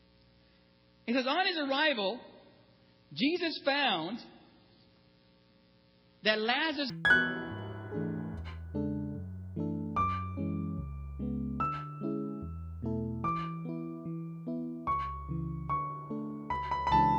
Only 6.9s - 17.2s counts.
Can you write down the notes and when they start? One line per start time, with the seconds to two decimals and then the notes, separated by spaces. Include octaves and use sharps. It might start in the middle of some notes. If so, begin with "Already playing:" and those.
Already playing: E3
7.05 G#6
7.10 B3 F#4 F#6
7.51 G#2
7.92 E3 A3 D4 G#4
8.33 E2
8.74 C#3 G#3 D4 A4
9.15 F#2
9.56 E3 A3 D4 A4
9.96 F#2 D6
10.37 E3 G#3 C#4
10.78 C#2
11.19 C#3 G#3 B3
11.60 D3 E6
12.01 G#3 C#4 E4 G#4
12.42 E2
12.82 B2 A3 E4 A4
13.24 E3 D6
13.65 B3 E4
14.05 E3
14.47 B3 E4
14.87 C#2 C#6
15.29 C#3 E3
15.69 D3 C#6
16.10 A3 D4 A4
16.50 C#2 B5
16.71 B5
16.87 B5
16.91 C#3 E3 G#3 D4 A5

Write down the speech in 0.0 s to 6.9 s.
he says, on his arrival, Jesus found that Lazarus